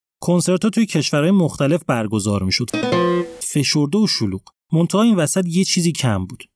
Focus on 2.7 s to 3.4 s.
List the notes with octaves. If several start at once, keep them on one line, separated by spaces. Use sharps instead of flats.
D#4
B3
F3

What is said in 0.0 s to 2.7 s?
کنسرت‌ها توی کشورهای مختلف برگزار می‌شد.